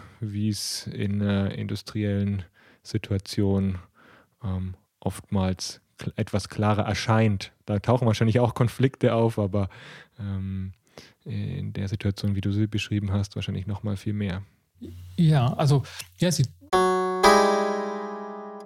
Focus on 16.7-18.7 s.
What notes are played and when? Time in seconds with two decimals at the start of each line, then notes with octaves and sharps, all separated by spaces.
16.73 F#3
17.24 G3 G#3 D#4 E4